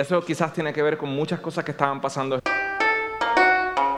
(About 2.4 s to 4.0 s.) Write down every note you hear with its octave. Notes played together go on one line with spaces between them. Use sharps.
G4
A4
A#3
F#4
C#3